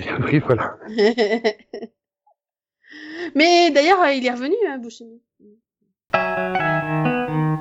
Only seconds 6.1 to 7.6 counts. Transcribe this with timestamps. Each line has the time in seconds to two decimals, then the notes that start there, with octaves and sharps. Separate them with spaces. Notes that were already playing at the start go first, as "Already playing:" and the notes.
6.14 F#3 E5 G#5
6.37 F#3
6.55 F#5
6.59 D#3 E5 G#5
6.82 D#3
7.05 B3
7.28 D#3